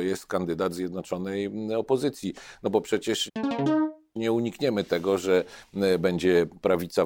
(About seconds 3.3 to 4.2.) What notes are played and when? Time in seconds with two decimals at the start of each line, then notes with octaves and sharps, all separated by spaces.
3.36 A3
3.43 C#4
3.51 A#3
3.58 C#3
3.66 D#4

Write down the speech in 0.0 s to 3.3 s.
jest kandydat zjednoczonej opozycji. No bo przecież